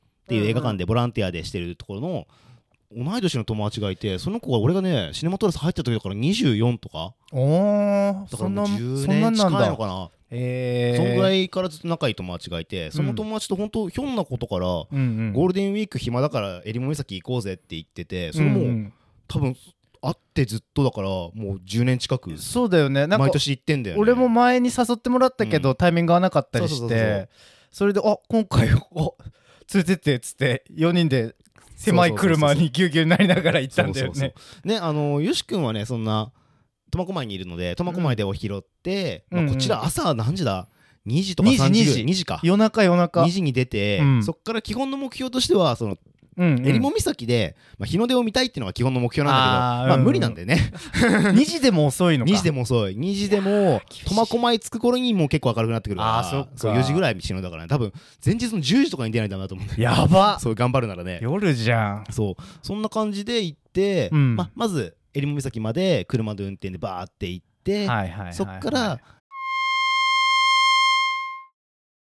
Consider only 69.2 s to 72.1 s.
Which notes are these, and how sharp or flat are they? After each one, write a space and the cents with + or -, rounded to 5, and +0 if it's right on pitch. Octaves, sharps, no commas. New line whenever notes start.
C6 +25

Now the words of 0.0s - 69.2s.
ていう映画館でボランティアでしてるところの 同い年の友達がいてその子が俺がねシネマトーラス入った時だから24とか。おーだからもうそんな10そんなん年近ないのかな。えー、そんぐらいからずっと仲いい友達がいてその友達と本当ひょんなことからゴールデンウィーク暇だから襟裳岬行こうぜって言っててそれもうんうん。多分 会ってずっとだからもう10年近くそうだよね。毎年行ってんだよね。俺も前に誘ってもらったけど、うん。タイミング合わなかったりしてそれであ今回お 連れてってっつって4人で 狭い車にぎゅうぎゅうになりながら行ったんだよね。ねあのよし君はねそんな苫小牧にいるので苫小牧でお拾って、うんまあこちら朝何時だ？2時とか2時3時2時2時か。夜中夜中。2時に出て、うん。そっから基本の目標としてはそのうんうん。襟裳岬で、まあ、日の出を見たいっていうのが基本の目標なんだけどまあ無理なんだよね。2時でも遅いのか。2時でも遅い。2時でも苫小牧着く頃にもう結構明るくなってくる。からあーそっか。そう4時ぐらい死ぬだからね。多分 前日の10時とかに出ないとダメだと思うんだよやば。そう頑張るならね。夜じゃん。そう。そんな感じで行って、うん。ままず襟裳岬まで車で運転でバーって行って、はいはい。そっから